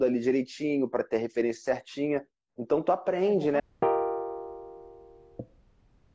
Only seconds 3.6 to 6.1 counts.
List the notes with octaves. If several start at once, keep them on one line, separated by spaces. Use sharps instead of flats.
F4 G4 A#4 D#5 G5